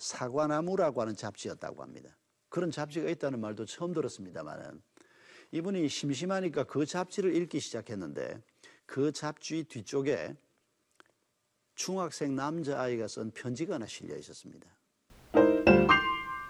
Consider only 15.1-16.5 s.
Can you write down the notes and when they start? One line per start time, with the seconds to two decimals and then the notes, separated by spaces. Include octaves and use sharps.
15.34 D#4 E4 A#4 C5
15.67 D2 G3 F4 C5 E7
15.89 C6 D6 G6 C7 F7